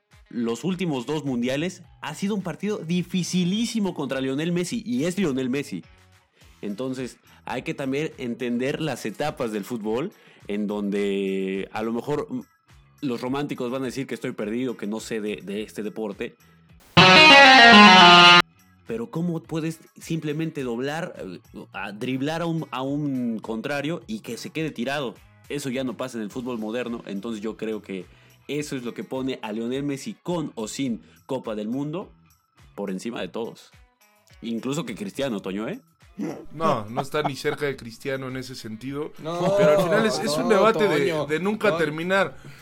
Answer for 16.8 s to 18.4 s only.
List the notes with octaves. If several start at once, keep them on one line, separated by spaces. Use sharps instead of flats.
F3
F#3
D#4
C#4
C4
A#3
G#3
F#3
F3